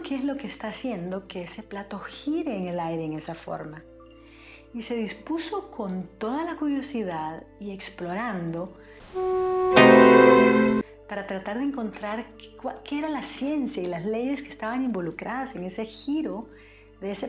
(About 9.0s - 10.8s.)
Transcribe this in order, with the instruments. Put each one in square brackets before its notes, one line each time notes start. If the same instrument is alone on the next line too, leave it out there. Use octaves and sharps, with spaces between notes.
[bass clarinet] F#4
[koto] C3 D#4 [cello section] A3 A4 C5 [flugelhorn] B4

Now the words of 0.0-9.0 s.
qué es lo que está haciendo que ese plato gire en el aire en esa forma. Y se dispuso con toda la curiosidad y explorando